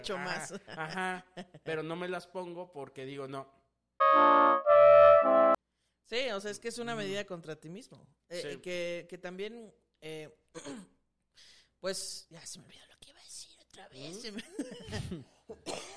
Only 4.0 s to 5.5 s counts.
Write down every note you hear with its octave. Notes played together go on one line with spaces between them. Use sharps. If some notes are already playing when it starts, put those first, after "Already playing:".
Already playing: C#5 D#5
A#3 D4 F4
D5 E5
G#3 C4 E4 D5 E5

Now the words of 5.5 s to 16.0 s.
Sí, o sea, es que es una medida contra ti mismo. Eh, Sí. que, que también, eh, pues, ya se me olvidó lo que iba a decir otra vez. me-